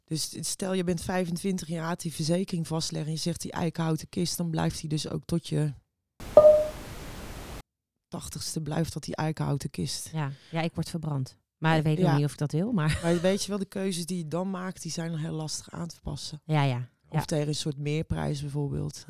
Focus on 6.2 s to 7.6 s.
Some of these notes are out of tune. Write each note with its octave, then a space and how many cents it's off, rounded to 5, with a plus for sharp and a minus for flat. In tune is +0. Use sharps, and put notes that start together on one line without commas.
D#5 -40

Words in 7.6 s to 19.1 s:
tachtigste blijft dat die eikenhouten kist. Ja, ja ik word verbrand. Maar ik weet Ja. nog niet of ik dat wil. Maar Maar weet je wel, de keuzes die je dan maakt, die zijn dan heel lastig aan te passen. ja, ja. Of Ja. tegen een soort meerprijs bijvoorbeeld.